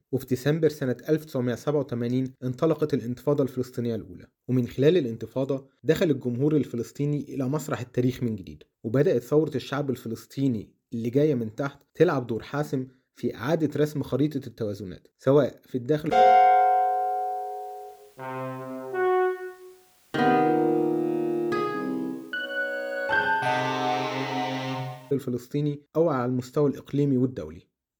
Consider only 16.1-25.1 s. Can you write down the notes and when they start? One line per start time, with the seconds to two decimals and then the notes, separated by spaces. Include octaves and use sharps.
16.11 G#4 A#4 C5 F5 F#5
18.18 C3
18.58 C3
18.92 F#4
20.14 C3 D#3 B3
20.45 A#2
21.52 G#4
21.74 C2
22.33 B3 D#4 C#5 F#6
23.09 G3 C4 G#4 A5 F#6 G6
23.42 C3 D#4 G#4 A4 D#5 F#5